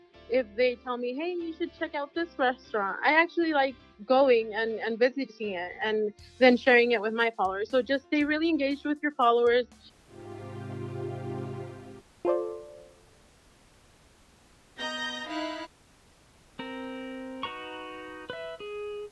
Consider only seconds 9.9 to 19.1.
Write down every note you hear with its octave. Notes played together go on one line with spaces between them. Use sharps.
G#2 C3 F4 G4
F4 A4 C5 D5
B3 D#5 A#5 G6 A#6
D#4 E4 F5 F#6
C4 A#4
D#4 F#4 B4 A#5 C#6
B4 E5
G#4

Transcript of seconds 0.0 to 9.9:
if they tell me, hey, you should check out this restaurant, I actually like going and, and visiting it and then sharing it with my followers. So just stay really engaged with your followers.